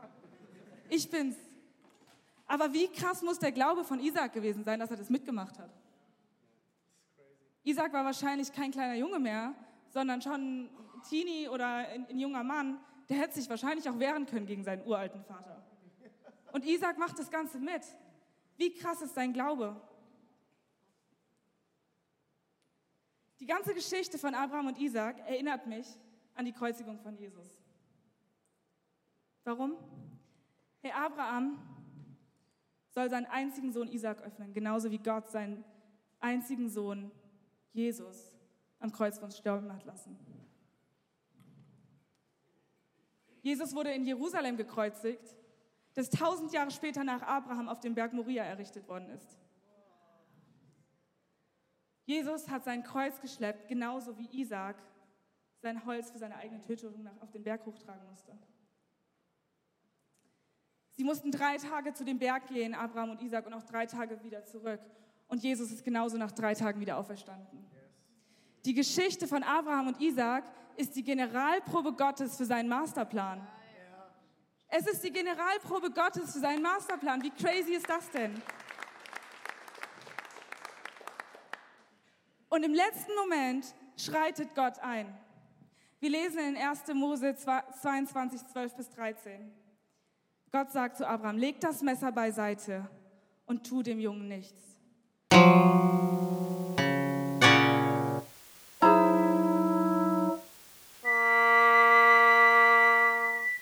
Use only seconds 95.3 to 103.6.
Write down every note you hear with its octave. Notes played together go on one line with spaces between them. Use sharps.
F3 F#3
C#3
A#2 C#3 C#4 C#5 D5 F#5
F#3 D#4 E4 G#4 C5 A#5
A#3 B6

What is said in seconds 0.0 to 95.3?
Ich bin's. Aber wie krass muss der Glaube von Isaac gewesen sein, dass er das mitgemacht hat? Isaac war wahrscheinlich kein kleiner Junge mehr, sondern schon ein Teenie oder ein, ein junger Mann, der hätte sich wahrscheinlich auch wehren können gegen seinen uralten Vater. Und Isaac macht das Ganze mit. Wie krass ist sein Glaube? Die ganze Geschichte von Abraham und Isaac erinnert mich an die Kreuzigung von Jesus. Warum? Hey, Abraham soll seinen einzigen Sohn Isaac öffnen, genauso wie Gott seinen einzigen Sohn Jesus am Kreuz von sterben hat lassen. Jesus wurde in Jerusalem gekreuzigt, das tausend Jahre später nach Abraham auf dem Berg Moria errichtet worden ist. Jesus hat sein Kreuz geschleppt, genauso wie Isaac sein Holz für seine eigene Tötung auf den Berg hochtragen musste. Sie mussten drei Tage zu dem Berg gehen, Abraham und Isaac, und auch drei Tage wieder zurück. Und Jesus ist genauso nach drei Tagen wieder auferstanden. Die Geschichte von Abraham und Isaac ist die Generalprobe Gottes für seinen Masterplan. Es ist die Generalprobe Gottes für seinen Masterplan. Wie crazy ist das denn? Und im letzten Moment schreitet Gott ein. Wir lesen in 1. Mose 22, 12 bis 13. Gott sagt zu Abraham, leg das Messer beiseite und tu dem Jungen nichts.